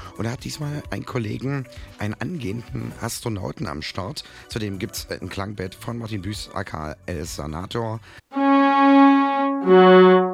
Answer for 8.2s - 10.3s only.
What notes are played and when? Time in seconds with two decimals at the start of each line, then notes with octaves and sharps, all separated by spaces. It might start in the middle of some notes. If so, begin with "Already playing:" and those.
8.36 C#4
9.65 F#3